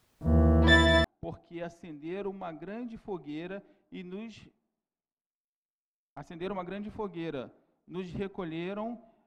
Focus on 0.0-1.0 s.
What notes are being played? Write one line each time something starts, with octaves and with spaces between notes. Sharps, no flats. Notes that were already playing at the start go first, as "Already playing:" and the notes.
D#2 E3
E4 A6